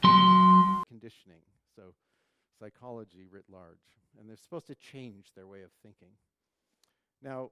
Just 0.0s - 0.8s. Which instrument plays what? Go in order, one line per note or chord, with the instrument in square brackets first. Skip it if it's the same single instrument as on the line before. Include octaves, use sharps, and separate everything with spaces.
[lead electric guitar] F#3 C6